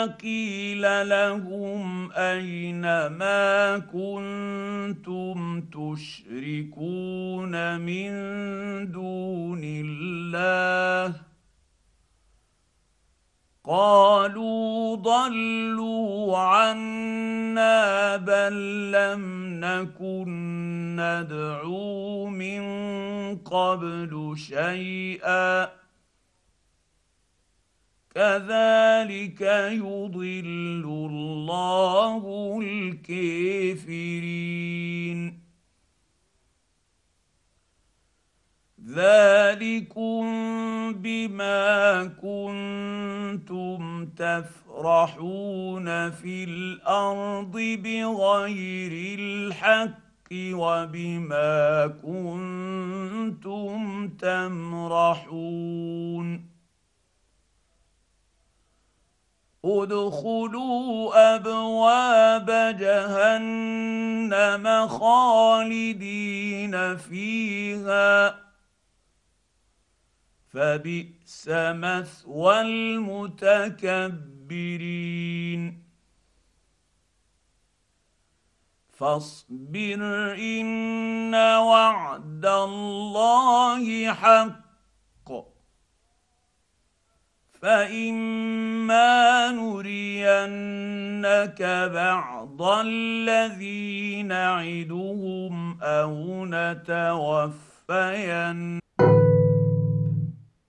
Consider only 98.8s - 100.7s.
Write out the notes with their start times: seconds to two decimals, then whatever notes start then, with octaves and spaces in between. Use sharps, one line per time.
98.99 A2 D3 E3 B4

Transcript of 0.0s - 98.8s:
قيل لهم أين ما كنتم تشركون من دون الله؟ قالوا ضلوا عنا بل لم نكن ندعو من قبل شيئا كذلك يضل الله الكافرين. ذلكم بما كنتم تفرحون في الأرض بغير الحق وبما كنتم تمرحون. ادخلوا أبواب جهنم خالدين فيها. فبئس مثوى المتكبرين. فاصبر إن وعد الله حق. فاما نرينك بعض الذي نعدهم أو نتوفينك